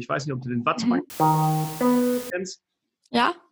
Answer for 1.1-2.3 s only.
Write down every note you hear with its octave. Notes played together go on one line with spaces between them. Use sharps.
D#3
B3